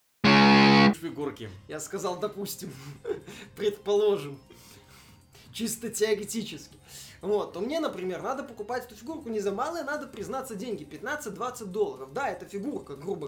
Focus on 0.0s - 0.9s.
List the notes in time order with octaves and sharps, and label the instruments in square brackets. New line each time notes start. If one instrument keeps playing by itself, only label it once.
[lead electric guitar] C#3 G#3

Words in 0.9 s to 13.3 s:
я, фигурки. Я сказал, допустим. Предположим. Чисто теоретически. Вот, то мне, например, надо покупать эту фигурку не за малые, надо признаться деньги, 15-20 долларов. Да, это фигурка, грубо